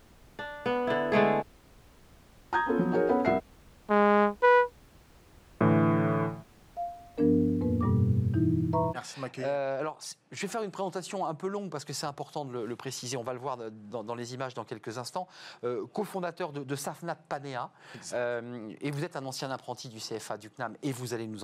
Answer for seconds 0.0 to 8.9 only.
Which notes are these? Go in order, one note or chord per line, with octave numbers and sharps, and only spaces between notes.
D4
B3
D3 E4
D3 G#3 A3 G#4
A#5 D#6 G6 G#6
B3 C#4 F4 A4
F3 F#3 B3
D#4 F#4 G#4 A#4 C#5
B3 C#4 A4 B4 C#5 F#5
C2 E4 A#4 E5 F#5 C7
G#3
B4
A2 D3 E3
F5
G2 F3 B3 D4 A#4
F2 A2 A#3 B4
G2 B2 G3 A4 D6
E3 D#4 E4
B4 E5 A#5 B5 C#6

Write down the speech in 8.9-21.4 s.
Merci de. Euh, alors, je vais faire une présentation un peu longue parce que c'est important de le, le préciser. On va le voir dans, dans les images dans quelques instants. Euh, cofondateur de, de Safnat Panea. Euh, et vous êtes un ancien apprenti du CFA du CNAM et vous allez nous